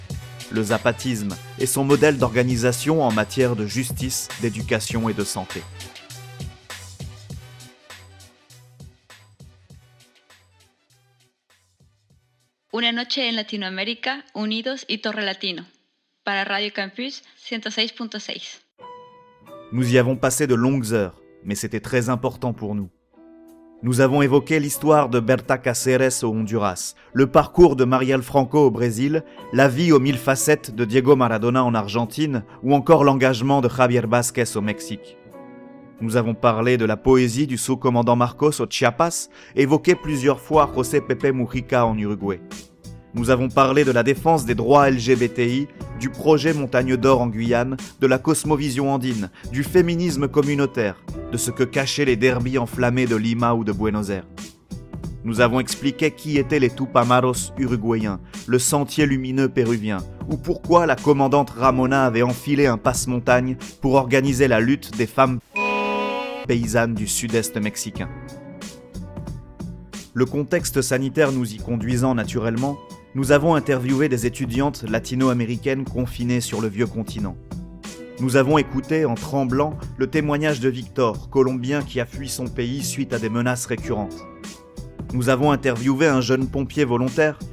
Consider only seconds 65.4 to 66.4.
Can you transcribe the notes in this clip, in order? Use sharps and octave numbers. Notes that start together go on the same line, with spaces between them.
G#3 B3 C#4 B5 D#7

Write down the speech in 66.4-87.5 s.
paysannes du sud-est mexicain. Le contexte sanitaire nous y conduisant naturellement, nous avons interviewé des étudiantes latino-américaines confinées sur le vieux continent. Nous avons écouté en tremblant le témoignage de Victor, colombien qui a fui son pays suite à des menaces récurrentes. Nous avons interviewé un jeune pompier volontaire